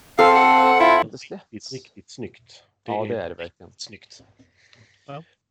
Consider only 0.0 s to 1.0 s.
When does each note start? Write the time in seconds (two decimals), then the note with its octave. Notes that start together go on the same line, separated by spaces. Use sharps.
0.19 C4 A4 F5
0.35 F#5
0.80 E4 F4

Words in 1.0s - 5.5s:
är inte riktigt, släppts. riktigt snyggt. Ja, det är det verkligen. snyggt. Ja.